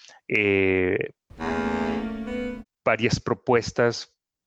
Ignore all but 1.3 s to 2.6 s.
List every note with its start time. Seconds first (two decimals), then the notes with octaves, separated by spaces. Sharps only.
1.40 E2 A3 A#3 C#4
2.27 B3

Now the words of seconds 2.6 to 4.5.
varias propuestas